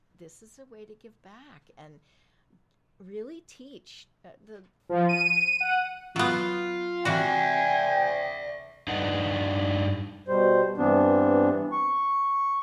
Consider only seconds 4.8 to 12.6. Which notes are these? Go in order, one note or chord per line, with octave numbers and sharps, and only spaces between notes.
F3
D#7
F#5
F#3 B3 F4
C3 E3 F#4 D5 E5 G5 G#5
G2 D4 D#4 B4 F#5
B2 G3 C5
G2 E3 B3 C4 D4
C#6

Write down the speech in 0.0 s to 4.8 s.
this is a way to give back and really teach uh, the